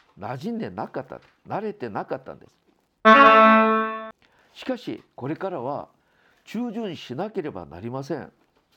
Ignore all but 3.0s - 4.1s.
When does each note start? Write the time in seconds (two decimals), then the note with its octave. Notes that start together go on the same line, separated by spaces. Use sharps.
3.06 A3
3.15 C#4
3.24 A3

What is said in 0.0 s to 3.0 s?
馴染んでなかった慣れてなかったんです。